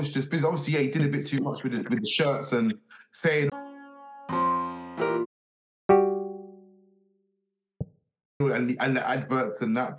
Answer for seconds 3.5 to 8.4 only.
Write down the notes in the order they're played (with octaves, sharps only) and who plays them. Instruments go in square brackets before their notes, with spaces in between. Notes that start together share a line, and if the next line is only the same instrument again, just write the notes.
[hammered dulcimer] C#4
[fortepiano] F2 F3 [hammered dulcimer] C6
[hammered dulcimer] A#2 [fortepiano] E3 G4 A#4
[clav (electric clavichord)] G3 F#4 G4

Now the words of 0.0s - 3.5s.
It's just business. obviously, yeah, he did a bit too much with the, with the shirts and saying